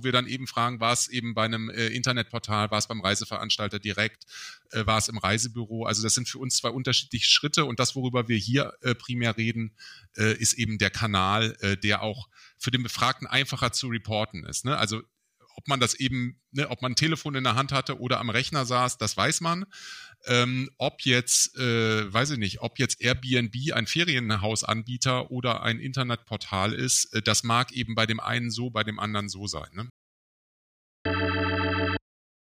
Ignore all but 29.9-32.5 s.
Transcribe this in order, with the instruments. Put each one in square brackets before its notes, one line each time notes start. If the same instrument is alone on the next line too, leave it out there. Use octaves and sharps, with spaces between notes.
[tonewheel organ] F#2 D4 A4 E5 G6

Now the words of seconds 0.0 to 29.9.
wir dann eben fragen, war es eben bei einem äh, Internetportal, war es beim Reiseveranstalter direkt, äh, war es im Reisebüro. Also das sind für uns zwei unterschiedliche Schritte und das, worüber wir hier äh, primär reden, äh, ist eben der Kanal, äh, der auch für den Befragten einfacher zu reporten ist. Ne? Also ob man das eben, ne, ob man ein Telefon in der Hand hatte oder am Rechner saß, das weiß man. Ähm, ob jetzt, äh, weiß ich nicht, ob jetzt Airbnb ein Ferienhausanbieter oder ein Internetportal ist, äh, das mag eben bei dem einen so, bei dem anderen so sein. Ne?